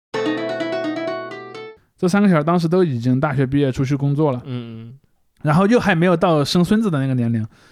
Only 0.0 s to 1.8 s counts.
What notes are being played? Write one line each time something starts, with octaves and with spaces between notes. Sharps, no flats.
B2 A3 C4 A4
D#4
E4
F#4
E4
F#4
D#4
E4
F#4
G4
A4